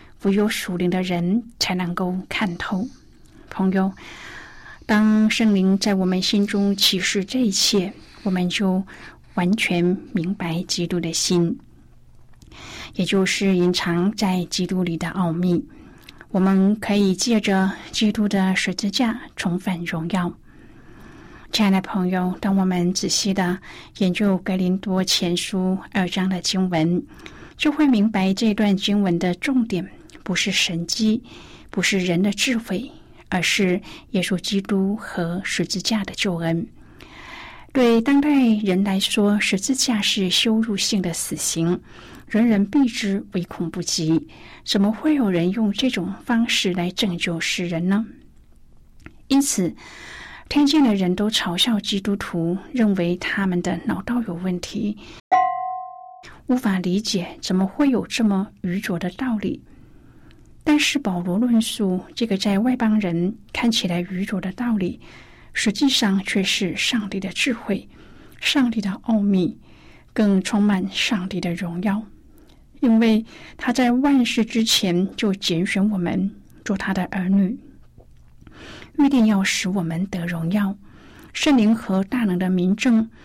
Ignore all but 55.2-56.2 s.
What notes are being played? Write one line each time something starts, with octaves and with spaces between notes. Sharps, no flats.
F5 F#5 C6